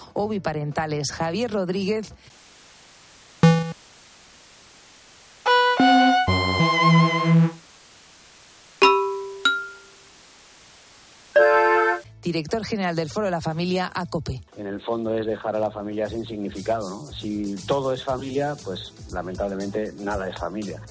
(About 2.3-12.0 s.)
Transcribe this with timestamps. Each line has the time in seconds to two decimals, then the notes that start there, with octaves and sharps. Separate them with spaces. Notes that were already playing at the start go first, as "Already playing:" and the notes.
3.43 E3
5.46 B4
5.80 C4 F#5
6.28 F#2 C6
6.60 E3
8.82 G4 B5 E6
9.45 F6
11.36 F4 A4 D5 G6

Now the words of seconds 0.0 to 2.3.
o biparentales. Javier Rodríguez,